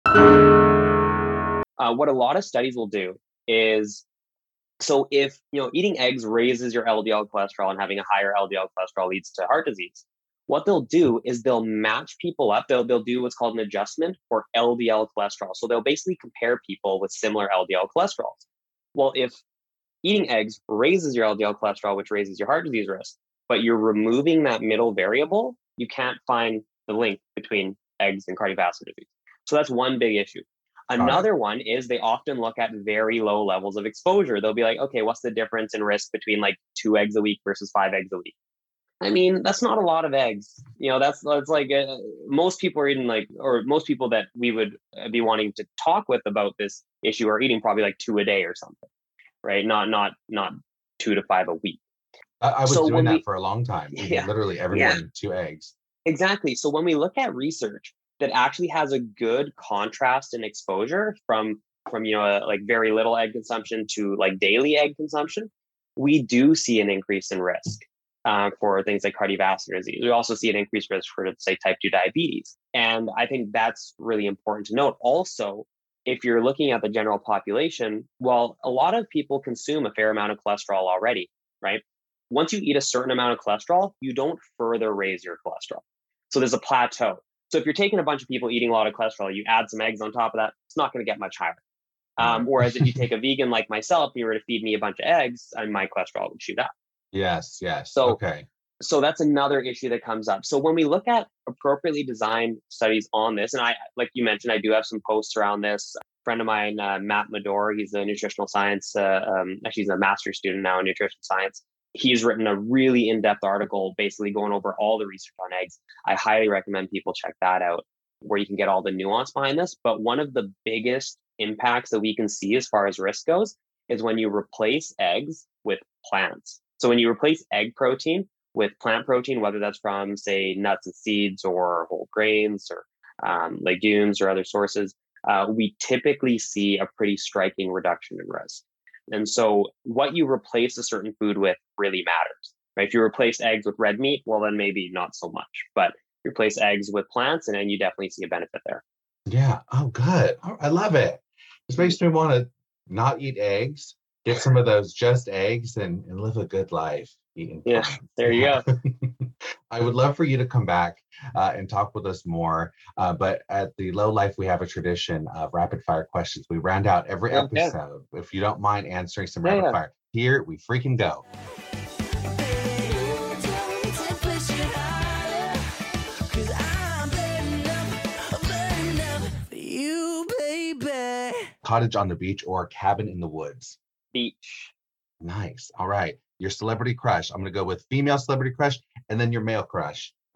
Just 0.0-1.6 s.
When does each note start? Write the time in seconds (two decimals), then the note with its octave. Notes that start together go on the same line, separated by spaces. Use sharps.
0.06 E6
0.14 E2 D3 G#3 F#6